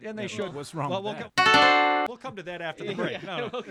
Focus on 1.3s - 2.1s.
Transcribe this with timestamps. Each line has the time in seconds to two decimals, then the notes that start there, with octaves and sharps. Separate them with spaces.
1.38 F#4
1.46 A4
1.54 D4
1.62 C5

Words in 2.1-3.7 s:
we'll come to that after the break. No, no.